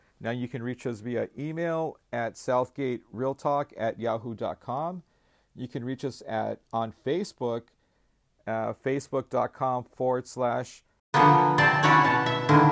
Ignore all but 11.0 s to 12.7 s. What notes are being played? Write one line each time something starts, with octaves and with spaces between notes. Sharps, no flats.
D3 F3 F#3 A#3 B3
C3 C4 D5 A5
C#4 E4 F#4 C#5 D5
B2 A5
E5
D3 D#3 A#3 E4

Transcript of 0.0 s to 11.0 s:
Now you can reach us via email at southgaterealtalk at yahoo.com. You can reach us at on Facebook uh, facebook.com forward slash